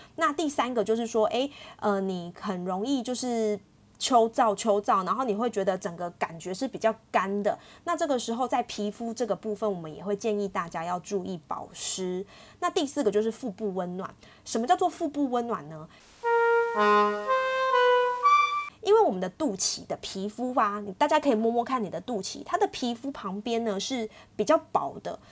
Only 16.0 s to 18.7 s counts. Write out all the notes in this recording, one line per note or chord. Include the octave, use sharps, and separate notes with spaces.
A#4
G#3
C5
B4
D6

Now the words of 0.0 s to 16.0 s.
那第三个就是说，诶，呃，你很容易就是。秋燥，秋燥，然后你会觉得整个感觉是比较干的。那这个时候在皮肤这个部分，我们也会建议大家要注意保湿。那第四个就是腹部温暖。什么叫做腹部温暖呢？